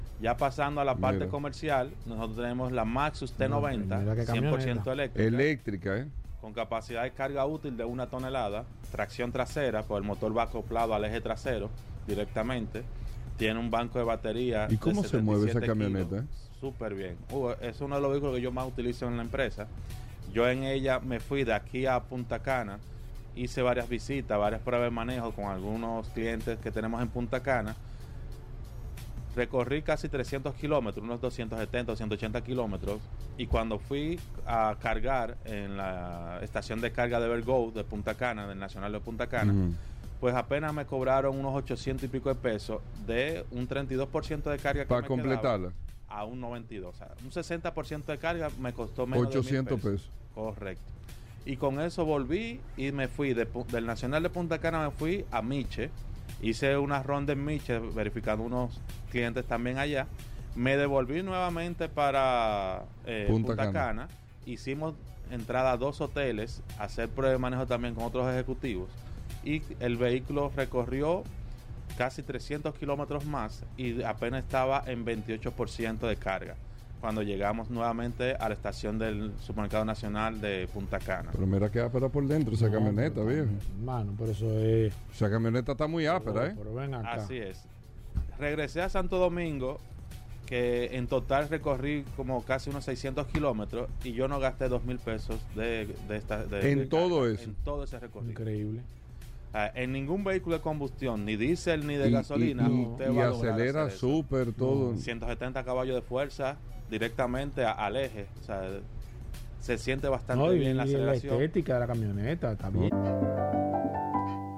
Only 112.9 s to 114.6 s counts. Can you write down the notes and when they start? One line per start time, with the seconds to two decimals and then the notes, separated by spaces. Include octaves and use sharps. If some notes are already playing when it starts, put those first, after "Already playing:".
112.91 G2 D5
113.01 D5
113.06 C5 E5
113.22 D3 C5 E5
113.37 D5 F#5
113.53 G2 D5 F#5
113.73 E5 G5
113.84 D3
113.94 F#5 A5
114.14 G2 G5 B5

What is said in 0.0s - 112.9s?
Ya pasando a la parte Mira. comercial, nosotros tenemos la Maxus mira T90, qué 100% camioneta. eléctrica Eléctrica, ¿eh? con capacidad de carga útil de una tonelada, tracción trasera, pues el motor va acoplado al eje trasero directamente, tiene un banco de batería. ¿Y cómo de se mueve esa 77 camioneta, kilos. Súper bien. Uh, es uno de los vehículos que yo más utilizo en la empresa. Yo en ella me fui de aquí a Punta Cana, hice varias visitas, varias pruebas de manejo con algunos clientes que tenemos en Punta Cana. Recorrí casi 300 kilómetros, unos 270, 280 kilómetros. Y cuando fui a cargar en la estación de carga de Vergo de Punta Cana, del Nacional de Punta Cana, pues apenas me cobraron unos 800 y pico de pesos de un 32% de carga que Para me completarla. quedaba a un 92. O sea, un 60% de carga me costó menos de 800 mil pesos. Correcto. Y con eso volví y me fui de del Nacional de Punta Cana, me fui a Miche. Hice una ronda en Miche, verificando unos clientes también allá. Me devolví nuevamente para eh, Punta Punta, Cana. Cana. Hicimos entrada a dos hoteles, hacer prueba de manejo también con otros ejecutivos. Y el vehículo recorrió casi 300 kilómetros más y apenas estaba en 28% de carga cuando llegamos nuevamente a la estación del Supermercado Nacional de Punta Cana. Pero mira que ápera por dentro esa No, camioneta, viejo. Hermano, pero eso es. Esa camioneta está muy ápera, ¿eh? Pero ven acá. Así es. Regresé a Santo Domingo, que en total recorrí como casi unos 600 kilómetros y yo no gasté 2 mil pesos de, de esta. de- En de todo carga, eso. En todo ese recorrido. Increíble. En ningún vehículo de combustión, ni diésel ni de Y- gasolina, y, usted y va a acelera súper todo. 170 caballos de fuerza directamente a- al eje. O sea, se siente bastante No, y, bien la y la aceleración. estética de la camioneta está No, bien.